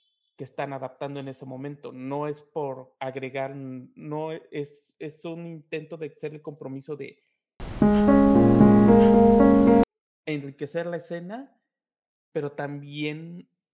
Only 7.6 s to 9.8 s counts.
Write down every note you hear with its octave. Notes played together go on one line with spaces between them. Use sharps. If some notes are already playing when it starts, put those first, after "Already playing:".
G#3
C#4
A#2
G#3
A#3
A#3
C#4
A#3